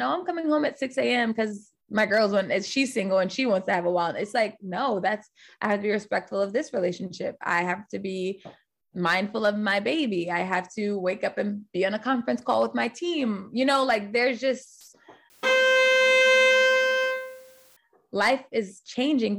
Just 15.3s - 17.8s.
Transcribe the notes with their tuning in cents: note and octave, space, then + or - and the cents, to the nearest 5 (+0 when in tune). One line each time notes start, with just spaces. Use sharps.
C5 -10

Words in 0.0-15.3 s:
"Oh, I'm coming home at 6 a.m." because my girl's one she's single and she wants to have a while. It's like, no, that's I have to be respectful of this relationship. I have to be mindful of my baby. I have to wake up and be on a conference call with my team. You know, like there's just